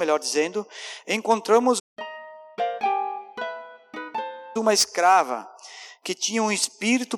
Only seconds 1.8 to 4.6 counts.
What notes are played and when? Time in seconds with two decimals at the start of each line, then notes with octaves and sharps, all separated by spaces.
1.98 D#5 A#5
2.58 A#4 C5 D5 F5
2.81 G4 G5 G#5
3.37 B4 E5
3.94 D#4 B4
4.14 C5 A5